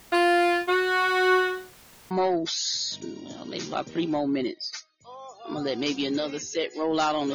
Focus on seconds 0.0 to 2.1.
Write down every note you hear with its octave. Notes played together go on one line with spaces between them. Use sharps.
F4
F#4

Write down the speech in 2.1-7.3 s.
more, well, maybe about three more minutes. I'm gonna let maybe another set roll out on the